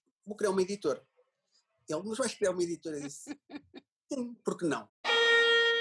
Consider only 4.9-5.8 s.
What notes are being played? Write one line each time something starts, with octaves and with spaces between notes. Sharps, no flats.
A#4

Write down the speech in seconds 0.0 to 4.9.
vou criar uma editora. Ele, mas vais criar uma editora? Eu disse, sim, porque não?